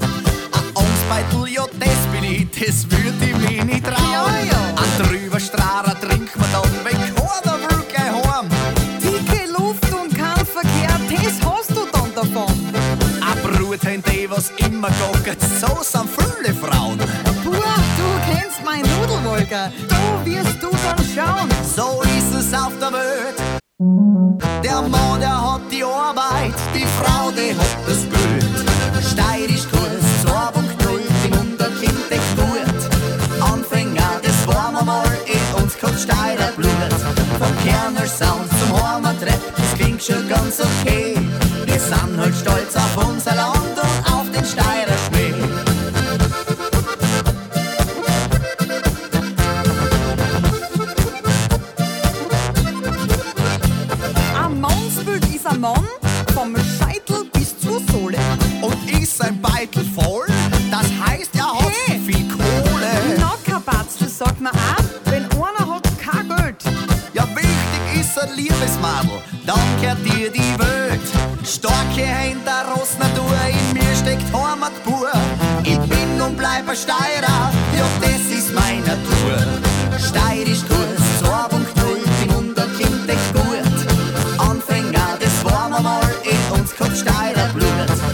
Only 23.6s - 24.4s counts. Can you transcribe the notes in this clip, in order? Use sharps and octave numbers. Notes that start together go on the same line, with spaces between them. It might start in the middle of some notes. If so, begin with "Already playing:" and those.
F#3
G#3
F#3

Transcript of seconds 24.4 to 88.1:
Der Mann, der hat die Arbeit, die Frau, die hat das Bild. Steirisch Kurs 2.0, die Munder klingt echt gut. Anfänger, das waren wir mal, in uns kommt Steirer Blut. Vom Kerner Sound zum Heimatrepp, das klingt schon ganz okay. Wir sind halt stolz auf unser Land dann gehört dir die Welt. Starke Hände, Rossnatur, in mir steckt Heimat pur. Ich bin und bleib ein Steirer, ja, das ist meine Natur. Steirisch Kurs 2.0, die Munder klingt echt gut. Anfänger, das waren wir mal, in uns kommt Steirer Blut.